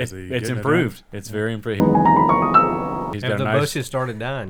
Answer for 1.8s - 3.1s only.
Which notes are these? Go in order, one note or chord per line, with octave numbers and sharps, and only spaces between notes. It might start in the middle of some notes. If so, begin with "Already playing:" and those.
Already playing: F#1 E2 D#3 G#3 B3 A#5
G#5
A#5
B5
C#6
D#6
E6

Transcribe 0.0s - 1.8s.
Is it, he it's getting it improved, it's very improved.